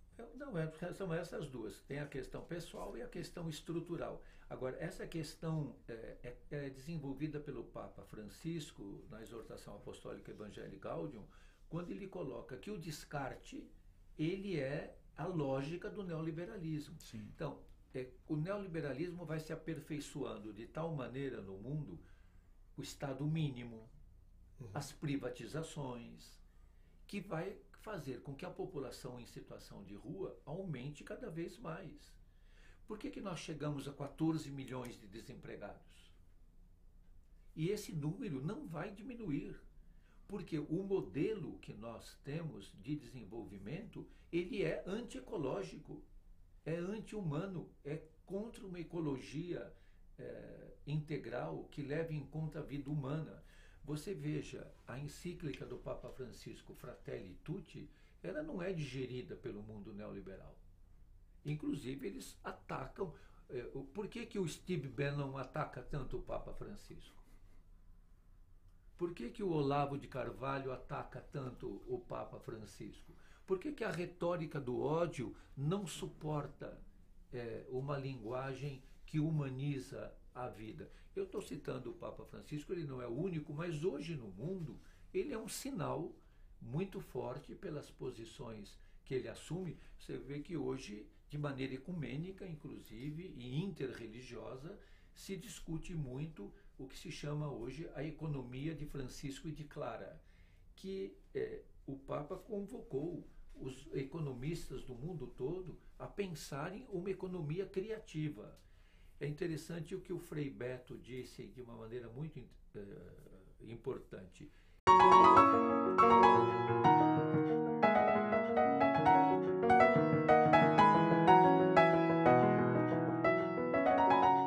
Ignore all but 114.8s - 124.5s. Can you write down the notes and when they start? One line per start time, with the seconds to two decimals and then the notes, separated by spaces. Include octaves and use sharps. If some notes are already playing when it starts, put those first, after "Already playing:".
114.87 F#3 A#5 C#6
114.99 G#5 B5
115.04 F#3
115.12 A#5 C#6
115.20 E4 B5 D#6
115.36 C#4 C#6 E6
115.53 A#3
115.70 C#4
115.86 F#3
115.98 C#6 E6
116.02 A#3
116.10 A#5 C#6
116.19 F#3 G#5 B5
116.34 A#2
116.51 A#2
116.68 A#2
116.84 D#3 F#5 A#5
117.00 D#4
117.17 D#3
117.34 D#3
117.50 A#3
117.66 A#3
117.83 G#3 E5 G#5
117.95 D#5 F#5
117.99 G#3
118.07 E5
118.15 G#3
118.32 A#3 E5
118.49 A#3
118.57 D#5 F#5
118.64 C#3
118.81 C#4 E5 G#5
118.95 D#3 G#5
119.05 F#5 A#5
119.14 C#4
119.31 F#3
119.47 F#3
119.63 A#3
119.70 F#5
119.79 B3 E5
119.96 D#3
120.13 D#3
120.28 A#3 D#5 F#5
120.45 D#3
120.53 E5 G#5
120.62 D#3
120.78 G#3 G#5 B5
120.94 E3
121.11 E3
121.27 F#3 F#5 A#5
121.44 C#4
121.60 F#3
121.76 E3 E5 G#5
121.93 E4
122.09 E3
122.26 B2 D#5 F#5
122.43 G#3
122.59 B2
122.75 D#4
122.92 E3
123.08 E3
123.24 F#3 E5
123.40 F#3
123.57 B3
123.73 C#4 E5
123.86 D#5 F#5
123.90 C#4
123.98 F#5 A#5
124.07 F#3 G#5 B5
124.22 C#3 F#5 A#5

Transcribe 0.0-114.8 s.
Eu- Não, é, são essas duas. Tem a questão pessoal e a questão estrutural. Agora, essa questão é, é- é desenvolvida pelo Papa Francisco na exortação apostólica Evangelii Gaudium, quando ele coloca que o descarte ele é a lógica do neoliberalismo. Sim. Então, é, o neoliberalismo vai se aperfeiçoando de tal maneira no mundo o Estado mínimo, as privatizações, que vai fazer com que a população em situação de rua aumente cada vez mais. Por que, que nós chegamos a 14 milhões de desempregados? E esse número não vai diminuir, porque o modelo que nós temos de desenvolvimento, ele é antiecológico, é anti-humano, é contra uma ecologia eh, integral que leve em conta a vida humana. Você veja, a encíclica do Papa Francisco, Fratelli Tutti, ela não é digerida pelo mundo neoliberal. Inclusive, eles atacam. eh, por que, que o Steve Bannon ataca tanto o Papa Francisco? Por que, que o Olavo de Carvalho ataca tanto o Papa Francisco? Por que, que a retórica do ódio não suporta eh, uma linguagem que humaniza a vida. Eu estou citando o Papa Francisco, ele não é o único, mas hoje no mundo ele é um sinal muito forte pelas posições que ele assume. Você vê que hoje, de maneira ecumênica, inclusive, e interreligiosa, se discute muito o que se chama hoje a economia de Francisco e de Clara, que é, o Papa convocou os economistas do mundo todo a pensarem uma economia criativa. É interessante o que o Frei Beto disse de uma maneira muito uh, importante.